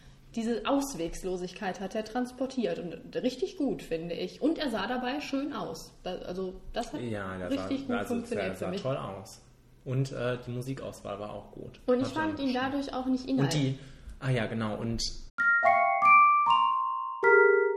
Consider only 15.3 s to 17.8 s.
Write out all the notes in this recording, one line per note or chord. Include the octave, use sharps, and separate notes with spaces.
F6 A#6
E5 F5 G5 C#6 C7 C#7
D6 D7
A#5 C6 C#6 F7
G4 G#4 A#4 A#5 F6 B6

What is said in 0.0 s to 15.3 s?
diese Auswegslosigkeit hat er transportiert und richtig gut, finde ich. Und er sah dabei schön aus. Also das hat Ja, sah, richtig gut also, funktioniert für sah mich. toll aus. Und äh, die Musikauswahl war auch gut. Und ich Hat fand ihn dadurch auch nicht Und inhaltlich. die, ah ja, genau, und